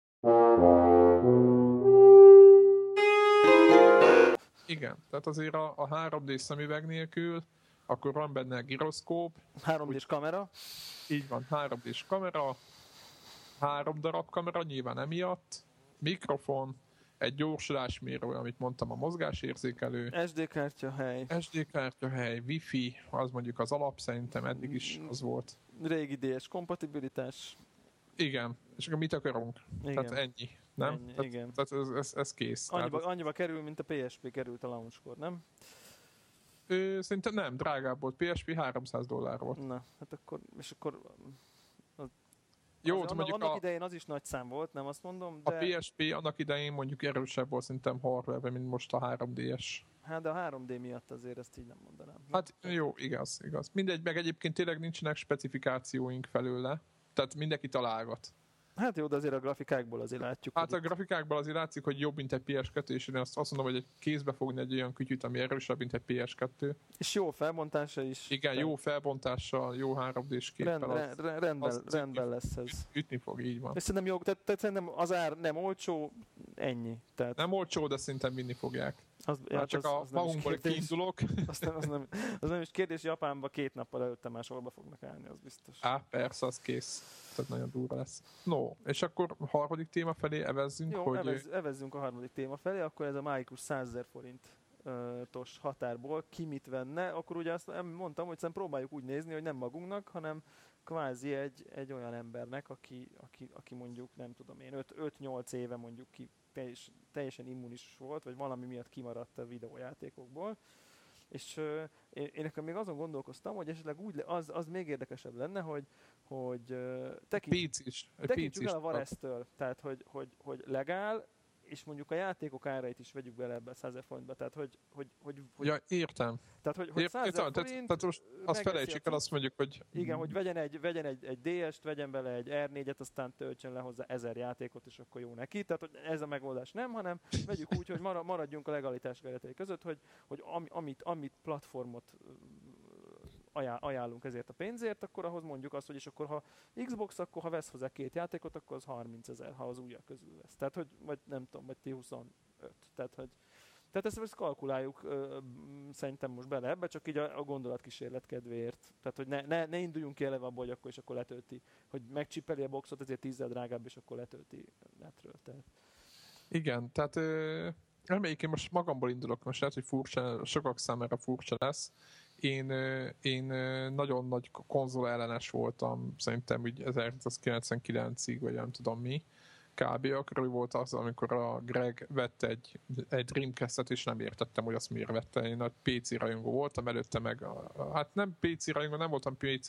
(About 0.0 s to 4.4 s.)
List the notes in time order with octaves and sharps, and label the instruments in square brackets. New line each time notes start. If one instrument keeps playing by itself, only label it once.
[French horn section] A#2
F2
B2
G4
[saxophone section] G#4
[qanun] D#4 C5 [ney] E4
[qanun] G#3 F4 D5 [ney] A#4
[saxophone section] F2 D#3 B4 [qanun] F#4